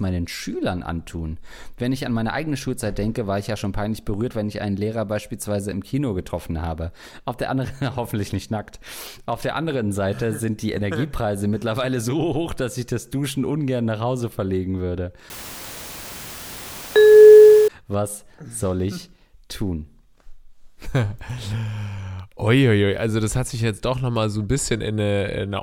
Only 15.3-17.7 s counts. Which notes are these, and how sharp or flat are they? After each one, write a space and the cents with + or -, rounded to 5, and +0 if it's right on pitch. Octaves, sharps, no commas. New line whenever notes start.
G#4 +45